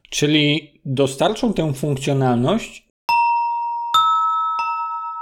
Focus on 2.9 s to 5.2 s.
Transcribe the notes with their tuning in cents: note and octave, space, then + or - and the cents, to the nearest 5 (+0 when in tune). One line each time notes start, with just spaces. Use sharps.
A#5 +20
E6 -25
A#5 +0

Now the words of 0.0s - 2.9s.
Czyli dostarczą tę funkcjonalność